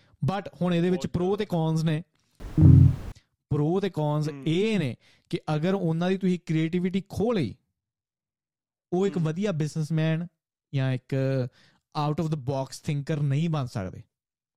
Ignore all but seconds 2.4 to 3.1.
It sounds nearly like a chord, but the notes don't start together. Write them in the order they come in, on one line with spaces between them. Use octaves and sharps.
D#3 F#2 C3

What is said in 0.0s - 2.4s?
ਬਟ ਹੁਣ ਇਹਦੇ ਵਿੱਚ ਪ੍ਰੋ ਤੇ ਕੌਨਸ ਨੇ।